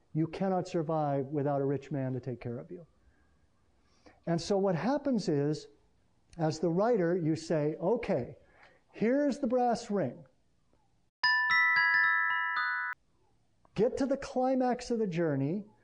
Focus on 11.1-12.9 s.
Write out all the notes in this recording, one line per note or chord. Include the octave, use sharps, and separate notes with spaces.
B5 A6
E6 B6
B5 G#6
A6
E6
B5
D#6 F#6